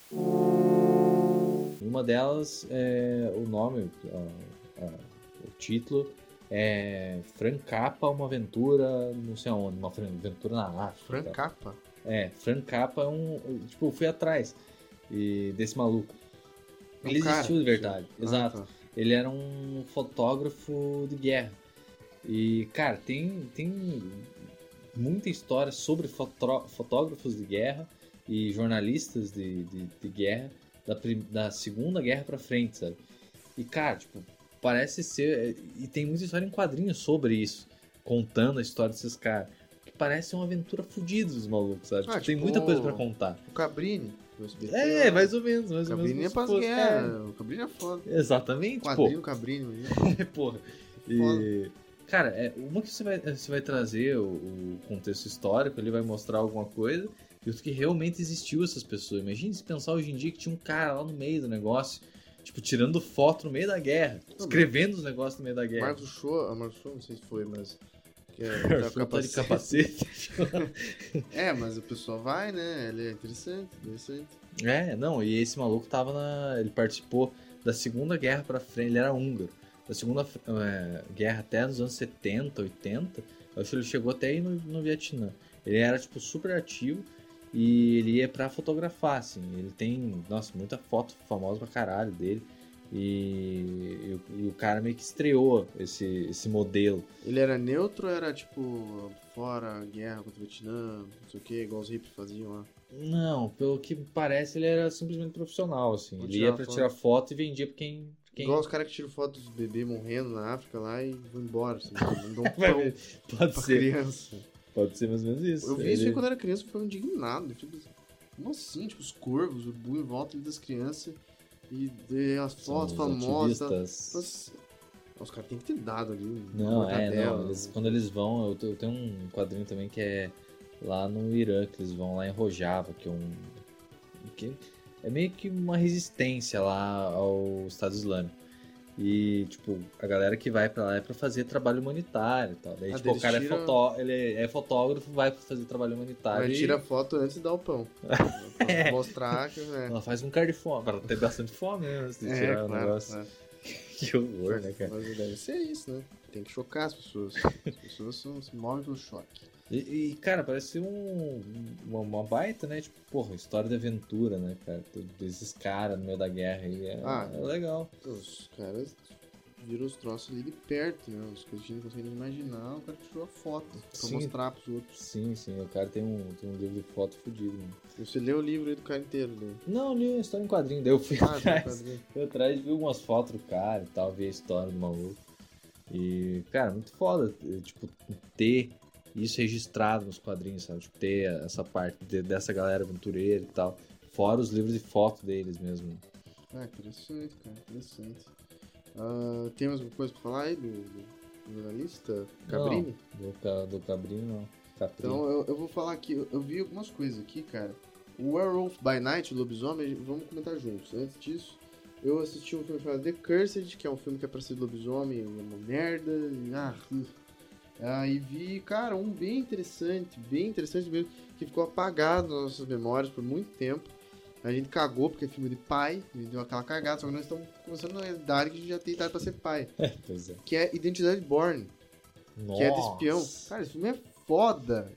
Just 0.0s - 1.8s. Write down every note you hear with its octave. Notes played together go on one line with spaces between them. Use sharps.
D3 F3 A3 F#4